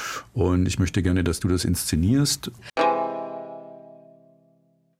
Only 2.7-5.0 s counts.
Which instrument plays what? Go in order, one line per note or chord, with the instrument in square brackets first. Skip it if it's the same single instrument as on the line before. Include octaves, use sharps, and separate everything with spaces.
[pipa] C3 E3 G#3